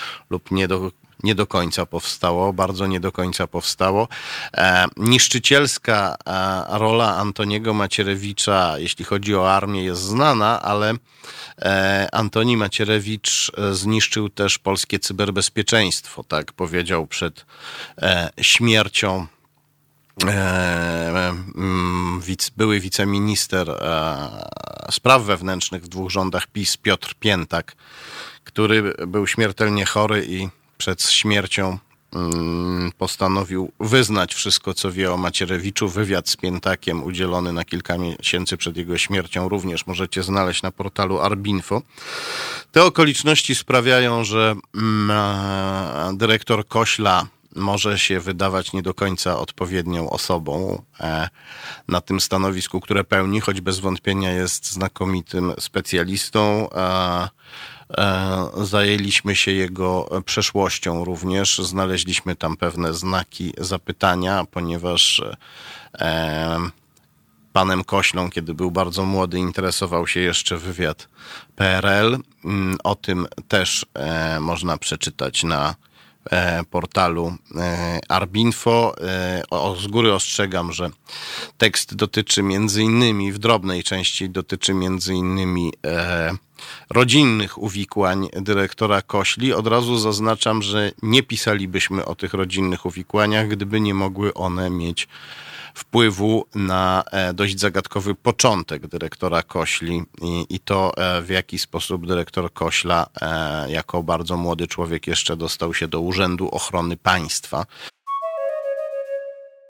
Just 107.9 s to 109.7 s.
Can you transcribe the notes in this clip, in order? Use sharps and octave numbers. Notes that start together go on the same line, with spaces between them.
C#6
E5
C#5
D#5
C#5
D#5
C#5
C#5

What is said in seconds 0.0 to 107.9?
lub nie do nie do końca powstało, bardzo nie do końca powstało. E, niszczycielska e, rola Antoniego Macierewicza, jeśli chodzi o armię, jest znana, ale e, Antoni Macierewicz e, zniszczył też polskie cyberbezpieczeństwo, tak powiedział przed e, śmiercią e, mm, były wiceminister spraw wewnętrznych w dwóch rządach PiS, Piotr Piętak, który był śmiertelnie chory i przed śmiercią mm, postanowił wyznać wszystko, co wie o Macierewiczu. Wywiad z Piętakiem udzielony na kilka miesięcy przed jego śmiercią również możecie znaleźć na portalu Arbinfo. Te okoliczności sprawiają, że mm, dyrektor Kośla może się wydawać nie do końca odpowiednią osobą e, na tym stanowisku, które pełni, choć bez wątpienia jest znakomitym specjalistą. E, zajęliśmy się jego przeszłością również. Znaleźliśmy tam pewne znaki zapytania, ponieważ e, panem Koślą, kiedy był bardzo młody, interesował się jeszcze wywiad PRL. Mm, o tym też e, można przeczytać na portalu Arbinfo. Z góry ostrzegam, że tekst dotyczy między innymi, w drobnej części dotyczy między innymi rodzinnych uwikłań dyrektora Kośli. Od razu zaznaczam, że nie pisalibyśmy o tych rodzinnych uwikłaniach, gdyby nie mogły one mieć wpływu na e, dość zagadkowy początek dyrektora Kośli i, i, to, e, w jaki sposób dyrektor Kośla, e, jako bardzo młody człowiek, jeszcze dostał się do Urzędu Ochrony Państwa,